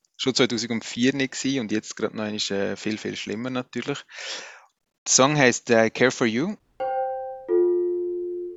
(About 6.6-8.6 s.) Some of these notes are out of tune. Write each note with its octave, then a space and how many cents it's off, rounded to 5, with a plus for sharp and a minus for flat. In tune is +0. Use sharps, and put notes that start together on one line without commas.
C5 +0 G5 +0
F4 +20 A4 +0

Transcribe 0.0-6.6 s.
Schon 2004 nicht gewesen und jetzt gerade noch ist äh, viel, viel schlimmer natürlich. Der Song heißt I Care For You.